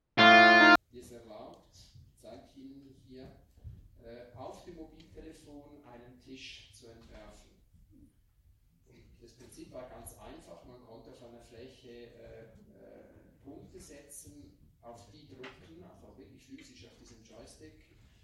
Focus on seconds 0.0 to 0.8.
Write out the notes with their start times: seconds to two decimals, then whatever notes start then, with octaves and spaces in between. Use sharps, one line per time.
0.19 A2 F4
0.61 D#4